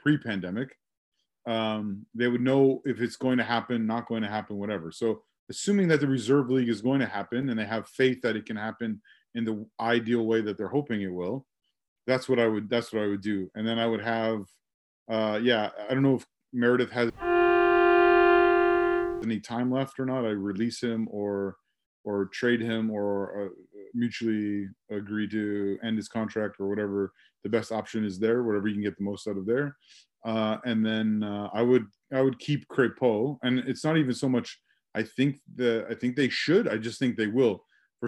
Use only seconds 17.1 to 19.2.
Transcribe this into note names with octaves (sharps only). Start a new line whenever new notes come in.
F4 G4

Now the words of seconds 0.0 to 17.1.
pre-pandemic, um, they would know if it's going to happen, not going to happen, whatever. So, assuming that the reserve league is going to happen, and they have faith that it can happen in the ideal way that they're hoping it will, that's what I would. That's what I would do, and then I would have, uh, yeah, I don't know if Meredith has